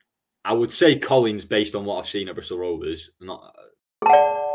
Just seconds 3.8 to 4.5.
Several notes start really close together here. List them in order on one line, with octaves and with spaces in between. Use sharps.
G#4 A5 F#5 D5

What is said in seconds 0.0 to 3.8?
I would say Collins based on what I've seen at Bristol Rovers, not